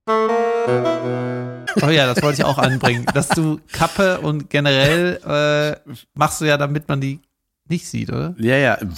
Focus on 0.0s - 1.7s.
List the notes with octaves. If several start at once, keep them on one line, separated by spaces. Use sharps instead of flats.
A3
A#3
B2
E4
B2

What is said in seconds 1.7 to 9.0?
Oh ja, das wollte ich auch anbringen. Dass du Kappe und generell äh, machst du ja, damit man die nicht sieht, oder? Ja, ja,